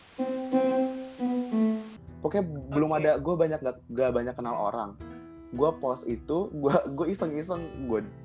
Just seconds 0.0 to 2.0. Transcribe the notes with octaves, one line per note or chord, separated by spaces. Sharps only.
C4
C4
B3
A3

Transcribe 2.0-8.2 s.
Pokoknya okay. belum ada gue banyak gak, gak banyak kenal orang. Gue post itu, gue gue iseng-iseng gue